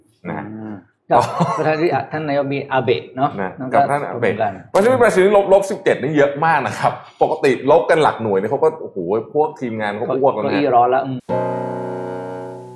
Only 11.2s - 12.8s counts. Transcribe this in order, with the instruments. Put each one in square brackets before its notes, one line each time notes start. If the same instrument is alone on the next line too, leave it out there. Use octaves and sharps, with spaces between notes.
[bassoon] F#2 [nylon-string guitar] B2 [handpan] F#3 C5 D#5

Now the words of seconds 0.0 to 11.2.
นะฮะประธานาธิบดีท่านนายกมีอาเบะเนาะกับท่านอาเบะวันนี้บราซิลลบลบสิบเจ็ดนี่เยอะมากนะครับปกติลบกันหลักหน่วยเนี่ยเขาก็โอ้โหพวกทีมงานเขาอ้วกแล้วนะร้อนแล้ว